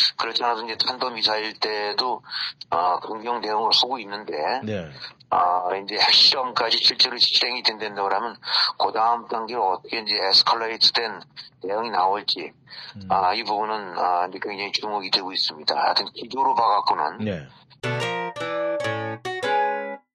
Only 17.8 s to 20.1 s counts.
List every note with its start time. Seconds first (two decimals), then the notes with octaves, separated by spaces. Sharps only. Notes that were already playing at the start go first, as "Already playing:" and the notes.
17.83 B2 D3 A3 A5
18.00 F3 A#4 A#5
18.36 E3 D4
18.80 A2 C#4
19.25 F#4
19.43 G#3 C#4 B4